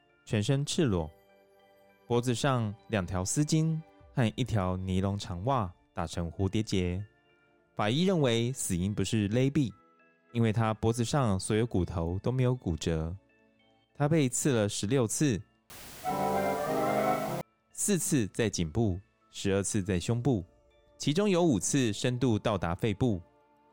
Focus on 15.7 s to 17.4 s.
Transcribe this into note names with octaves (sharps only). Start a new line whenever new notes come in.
F#2 D3 G3 C4 E5 F#5
E5 F#5
F5 G5
D5
C3 D#3 G#3 C4 D#5
E5
F5
E5 F#5
C#3 F3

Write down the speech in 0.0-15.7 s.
全身赤裸，脖子上两条丝巾和一条尼龙长袜打成蝴蝶结。法医认为死因不是勒毙，因为他脖子上所有骨头都没有骨折。他被刺了十六次，